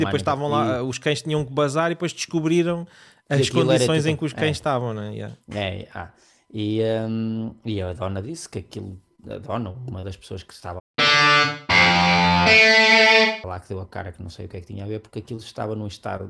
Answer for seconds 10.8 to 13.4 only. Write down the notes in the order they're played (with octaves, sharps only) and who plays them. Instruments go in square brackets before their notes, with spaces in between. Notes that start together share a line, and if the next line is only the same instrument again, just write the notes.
[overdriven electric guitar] D3
F2
A3